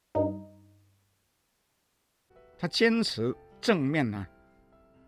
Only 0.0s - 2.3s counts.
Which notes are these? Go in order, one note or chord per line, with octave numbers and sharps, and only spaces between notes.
G2 D#4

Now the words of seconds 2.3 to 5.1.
他坚持正面呢